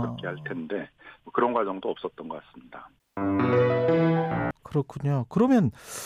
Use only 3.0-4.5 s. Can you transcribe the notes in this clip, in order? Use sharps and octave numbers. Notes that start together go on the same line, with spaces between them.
G2
B2
B4
E5
E3
G5
A#1